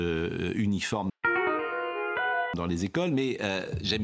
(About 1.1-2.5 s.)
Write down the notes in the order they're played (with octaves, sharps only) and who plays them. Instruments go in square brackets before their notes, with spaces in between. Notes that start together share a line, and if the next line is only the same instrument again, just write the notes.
[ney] F4 [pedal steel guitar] A#4
[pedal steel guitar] F#4 [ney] G#4
[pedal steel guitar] D#4
[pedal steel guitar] F4 [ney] A#4
[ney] B4
G#4
[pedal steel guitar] B4 [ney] F#5
[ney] F5